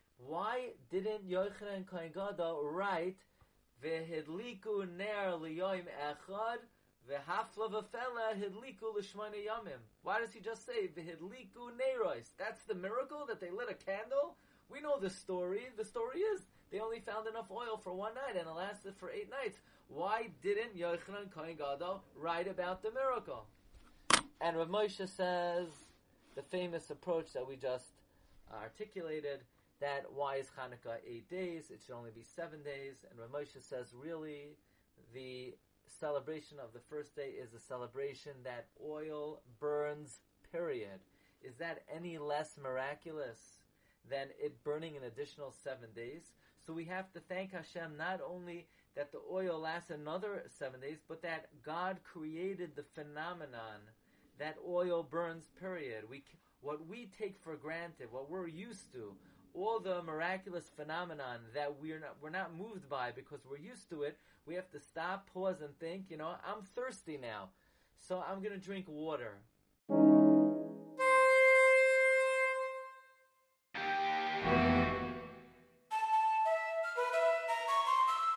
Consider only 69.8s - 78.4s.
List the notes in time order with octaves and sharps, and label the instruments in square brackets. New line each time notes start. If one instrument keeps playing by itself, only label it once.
[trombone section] E3 G#3 C#4 D#4
[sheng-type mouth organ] C5
[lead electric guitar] D#2 G4
[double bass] F1 B3 [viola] E3 F#4
[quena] A5
A5
E5
F6
B4
E5
A#5
C#6
C6
E6